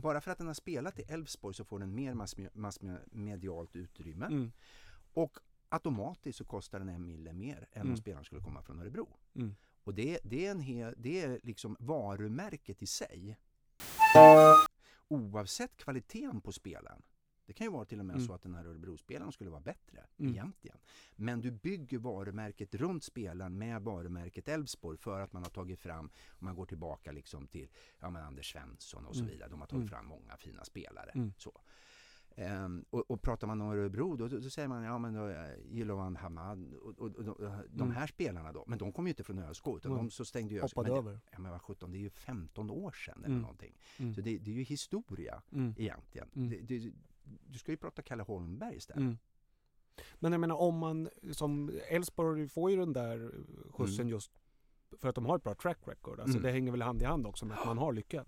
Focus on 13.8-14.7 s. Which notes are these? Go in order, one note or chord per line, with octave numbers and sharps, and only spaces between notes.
A5
D#3
D#6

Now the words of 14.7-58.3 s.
Oavsett kvaliteten på spelaren. Det kan ju vara till och med Mm. så att den här Örebro-spelaren skulle vara bättre Mm. egentligen. Men du bygger varumärket runt spelaren med varumärket Elfsborg för att man har tagit fram, om man går tillbaka liksom till ja, men Anders Svensson och så Mm. vidare. De har tagit Mm. fram många fina spelare. Mm. Så. Ehm, och, och pratar man om Örebro då, då, då säger man ja men då, eh, Jiloan Hamad och, och, och de, de Mm. här spelarna då, men de kom ju inte från ÖSK utan Mm. de så stängde ju ÖSK. Men, över. Det, ja men vad sjutton, det är ju 15 år sedan eller Mm. någonting. Mm. Så det, det är ju historia Mm. egentligen. Det, det, du ska ju prata Kalle Holmberg istället. Mm. Men jag menar om man som Elfsborg får ju den där skjutsen Mm. just för att de har ett bra track record. Alltså Mm. det hänger väl hand i hand också med att man har lyckats.